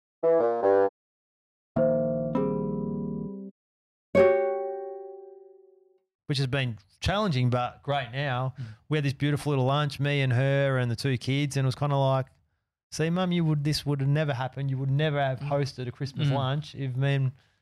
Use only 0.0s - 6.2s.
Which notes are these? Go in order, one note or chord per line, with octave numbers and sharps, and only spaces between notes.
E3
A#2
G2
A#1 D#3 A#3 C5 E5
G3 C4 G#4 B5
F#4 G4 C#5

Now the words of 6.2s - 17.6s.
which has been challenging but great now. Hmm. We had this beautiful little lunch, me and her and the two kids, and it was kind of like, see, mum, you would this would have never happened. You would never have hmm. hosted a Christmas Mm. lunch if me and